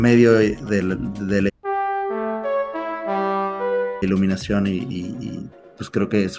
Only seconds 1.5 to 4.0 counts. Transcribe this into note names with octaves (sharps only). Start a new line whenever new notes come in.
G4
A3
C#5
E4
G3
B4